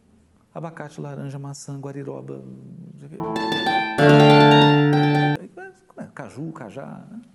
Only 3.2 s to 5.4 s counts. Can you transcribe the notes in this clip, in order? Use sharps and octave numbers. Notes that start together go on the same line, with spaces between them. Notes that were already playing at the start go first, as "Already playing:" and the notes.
Already playing: E3 A3 G5
A5
A5
G5
D3 A3 F5
F5
G5
A5
A5
A#5
A5
G5
A5
G5